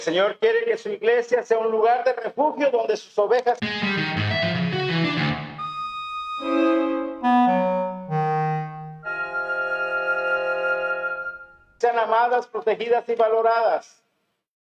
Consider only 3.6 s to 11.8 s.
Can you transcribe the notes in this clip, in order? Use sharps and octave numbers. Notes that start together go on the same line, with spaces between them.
G#3
G3
D#3
G#2
E5
F3
C#3
F#4
E3
D4
D2
D#6
C#4 E4 C5
B3
F#3
D#3
C3 F3 D#5 G#5 F6